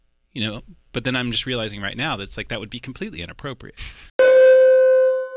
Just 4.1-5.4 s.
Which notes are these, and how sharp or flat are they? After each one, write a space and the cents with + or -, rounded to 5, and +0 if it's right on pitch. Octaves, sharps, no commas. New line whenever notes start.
C5 -15